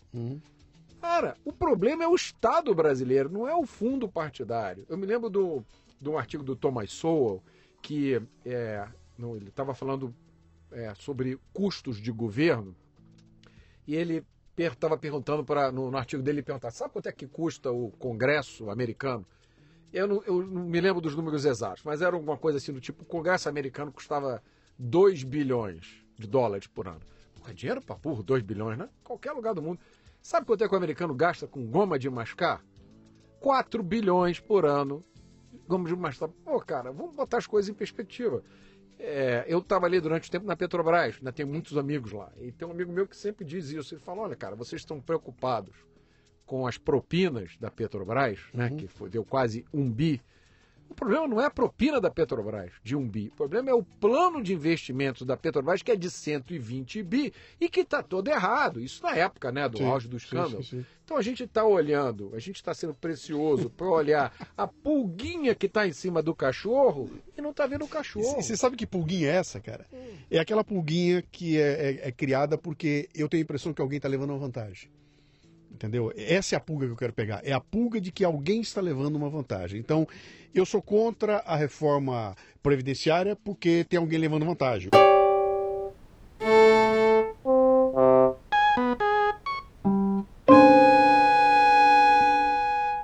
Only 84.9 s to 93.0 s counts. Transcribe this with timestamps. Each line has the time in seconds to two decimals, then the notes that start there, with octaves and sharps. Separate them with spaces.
84.93 G4 C#5 D5
86.44 A3 A4
87.46 C4
87.95 C3
88.52 G#5
88.77 B3
89.00 G#4
89.46 C#6
89.85 G3
90.48 A#1 D3 C#4 B4 C5 G#5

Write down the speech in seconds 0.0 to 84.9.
Uhum. Cara, o problema é o Estado brasileiro, não é o fundo partidário. Eu me lembro do, um artigo do Thomas Sowell que é, não, ele estava falando é, sobre custos de governo e ele estava per perguntando para no, no, artigo dele perguntar, sabe quanto é que custa o Congresso americano? Eu não, eu não me lembro dos números exatos, mas era alguma coisa assim do tipo, o Congresso americano custava 2 bilhões de dólares por ano. Pô, é dinheiro para burro, 2 bilhões, né? Qualquer lugar do mundo. Sabe quanto é que o americano gasta com goma de mascar? 4 bilhões por ano. Goma de mascar. Pô, cara, vamos botar as coisas em perspectiva. É, eu trabalhei durante o tempo na Petrobras, ainda tenho muitos amigos lá. E tem um amigo meu que sempre diz isso. Ele fala: olha, cara, vocês estão preocupados com as propinas da Petrobras, né, que foi, deu quase um bi o problema não é a propina da Petrobras, de um bi. O problema é o plano de investimentos da Petrobras, que é de 120 bi e que está todo errado. Isso na época né, do sim, auge do escândalo. Sim, sim, então a gente está olhando, a gente está sendo precioso para olhar a pulguinha que está em cima do cachorro e não está vendo o cachorro. Você sabe que pulguinha é essa, cara? É aquela pulguinha que é, é, é criada porque eu tenho a impressão que alguém está levando uma vantagem. Entendeu? Essa é a pulga que eu quero pegar. É a pulga de que alguém está levando uma vantagem. Então, eu sou contra a reforma previdenciária porque tem alguém levando vantagem.